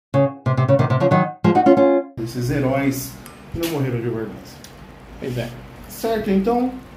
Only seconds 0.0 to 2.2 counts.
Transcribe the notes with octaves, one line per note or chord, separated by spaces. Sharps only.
C#3
C3
C3
C#3
C3 D#3
C3
C#3 F3
D#3 F#3
F3 G#3
D#4 F#4
C#4 F4
C#4 F4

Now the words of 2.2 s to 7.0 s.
Desses heróis que não morreram de overdose. pois é. Certo, então,